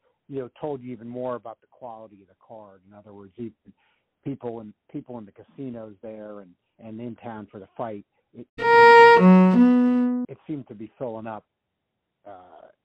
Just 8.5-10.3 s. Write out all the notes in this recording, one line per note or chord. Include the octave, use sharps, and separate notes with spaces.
A#4
F#3
B3